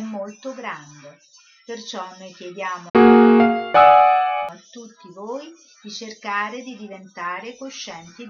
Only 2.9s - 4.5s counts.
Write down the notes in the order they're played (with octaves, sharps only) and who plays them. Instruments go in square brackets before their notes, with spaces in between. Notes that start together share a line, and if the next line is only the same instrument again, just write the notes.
[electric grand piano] A#3 F#4 G#4
F5
D5 F#5 G#5 D#6 E6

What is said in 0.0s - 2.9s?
molto grande. Perciò noi chiediamo